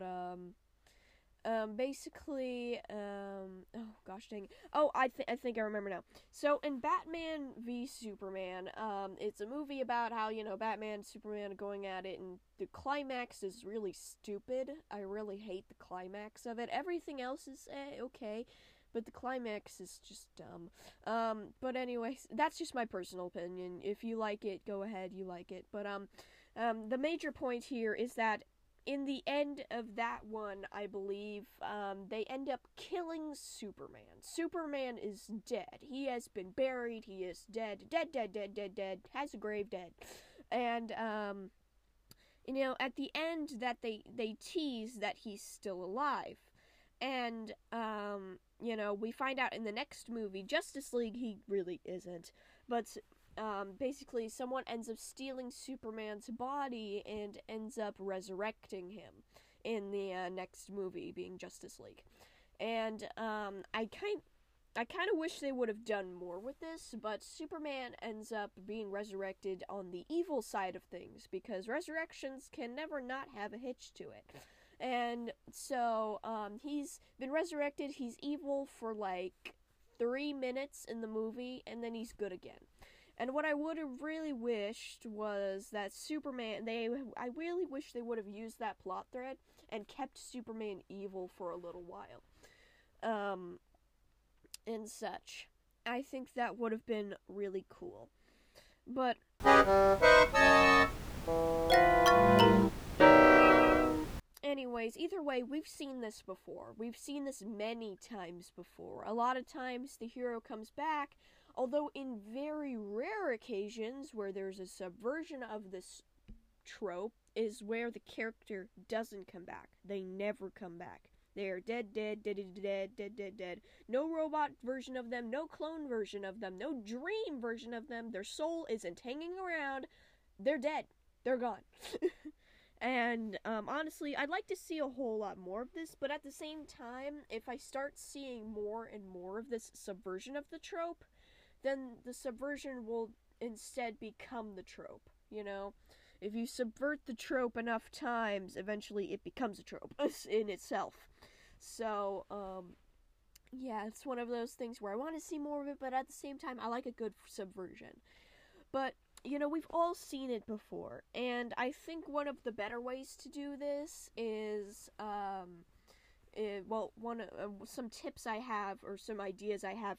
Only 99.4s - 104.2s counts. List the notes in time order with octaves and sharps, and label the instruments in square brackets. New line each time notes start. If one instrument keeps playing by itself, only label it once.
[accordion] C#4 G4 G#4 B4 D#5
G3
D#4 B4 C5 E5 C#6
F#2 C#5 D#5 A5 E6
[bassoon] E3
[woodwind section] F4 B4 [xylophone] C5 F#5 A#6
[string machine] A2 G3 E4 [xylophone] C#6 F6 A6
[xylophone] A#4 A#5 F#7
[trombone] B2 [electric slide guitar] D#4 A#4 [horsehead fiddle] G4 E5 [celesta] C#5 D5 A#5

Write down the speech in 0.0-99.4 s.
um, um, basically, um, oh gosh dang, oh, I think I think I remember now. So in Batman v Superman, um, it's a movie about how you know Batman Superman are going at it, and the climax is really stupid. I really hate the climax of it. Everything else is eh, okay but the climax is just dumb. Um, but anyways, that's just my personal opinion. If you like it, go ahead, you like it. But um, um, the major point here is that in the end of that one, I believe, um, they end up killing Superman. Superman is dead. He has been buried. He is dead. Dead, dead, dead, dead, dead. Has a grave dead. And, um, you know, at the end that they, they tease that he's still alive. And, um, you know, we find out in the next movie, Justice League, he really isn't. But um, basically someone ends up stealing Superman's body and ends up resurrecting him in the uh, next movie, being Justice League. And um, I kind I kind of wish they would have done more with this, but Superman ends up being resurrected on the evil side of things because resurrections can never not have a hitch to it. And so um, he's been resurrected. He's evil for like three minutes in the movie, and then he's good again. And what I would have really wished was that Superman they I really wish they would have used that plot thread and kept Superman evil for a little while. Um and such. I think that would have been really cool. But